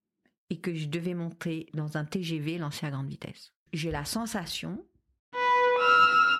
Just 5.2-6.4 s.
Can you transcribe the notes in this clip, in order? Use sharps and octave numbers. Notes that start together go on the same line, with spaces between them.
B4
E6 F6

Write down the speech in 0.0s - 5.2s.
et que je devais monter dans un TGV lancé à grande vitesse. J'ai la sensation,